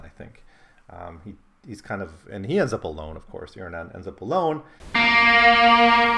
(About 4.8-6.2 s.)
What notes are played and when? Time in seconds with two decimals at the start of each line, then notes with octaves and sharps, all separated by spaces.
4.95 A#3